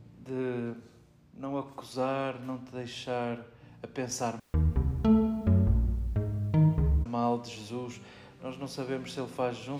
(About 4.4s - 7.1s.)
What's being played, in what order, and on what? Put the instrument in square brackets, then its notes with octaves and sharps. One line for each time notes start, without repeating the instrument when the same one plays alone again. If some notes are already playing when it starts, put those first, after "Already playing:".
[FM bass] D#2
C2
A3
F#2
A#1
G#2
D#3
C#2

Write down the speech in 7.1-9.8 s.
mal de Jesus, nós não sabemos se ele faz jejum,